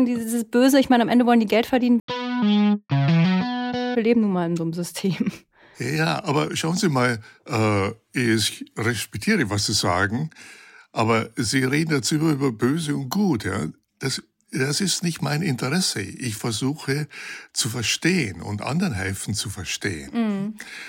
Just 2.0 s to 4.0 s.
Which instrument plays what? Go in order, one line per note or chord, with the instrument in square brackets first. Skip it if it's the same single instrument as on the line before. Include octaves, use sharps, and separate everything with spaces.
[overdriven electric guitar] B3
G#3
C#3
E3
F#3
B3
B3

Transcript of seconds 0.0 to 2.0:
dieses Böse, ich meine, am Ende wollen die Geld verdienen,